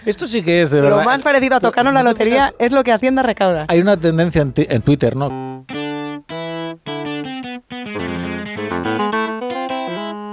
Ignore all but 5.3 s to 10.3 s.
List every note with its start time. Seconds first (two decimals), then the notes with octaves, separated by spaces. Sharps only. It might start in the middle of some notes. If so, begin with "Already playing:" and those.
Already playing: C3
5.70 C4
5.74 D3 D4
6.30 E3 E4
6.87 D3 E4
7.06 D4
7.25 C4
7.44 B3
7.72 B3
7.86 G#3
7.95 G#2
7.99 F2 A3
8.08 G#3
8.16 F3
8.23 G#3
8.46 G#3
8.57 G#2 A3
8.71 F2
8.85 A2 B3
8.99 G#3
9.13 A3 E4
9.27 A3
9.41 B3
9.51 C4 F4
9.69 C4 E4
9.88 F3
9.97 G#3